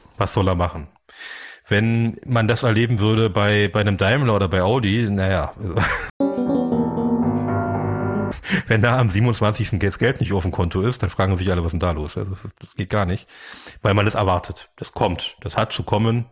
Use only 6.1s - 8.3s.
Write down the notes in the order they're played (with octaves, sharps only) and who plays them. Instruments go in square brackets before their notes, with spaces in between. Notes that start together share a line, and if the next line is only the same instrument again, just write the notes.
[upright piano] G3 [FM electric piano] C#4
[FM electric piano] B3
[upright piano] E2 [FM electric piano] C#4
[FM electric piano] B3
[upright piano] E1 [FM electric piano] A#3
[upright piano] B2 [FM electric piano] A#3
[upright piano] G#1
G2
G#1
G3
[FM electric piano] G#3